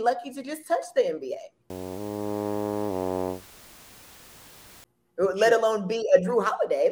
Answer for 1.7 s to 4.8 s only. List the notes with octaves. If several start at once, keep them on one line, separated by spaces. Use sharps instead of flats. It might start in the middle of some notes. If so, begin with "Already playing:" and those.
Already playing: F#2
G#2
F#2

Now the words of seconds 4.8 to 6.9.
let alone be a Jrue Holiday.